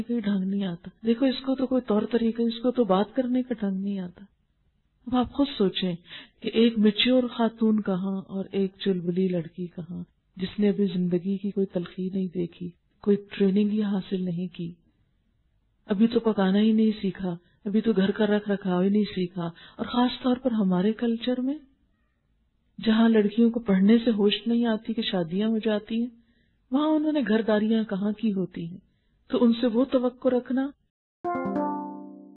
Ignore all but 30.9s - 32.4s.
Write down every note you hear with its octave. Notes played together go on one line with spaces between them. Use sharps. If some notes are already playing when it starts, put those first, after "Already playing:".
F4
C4
G3
D4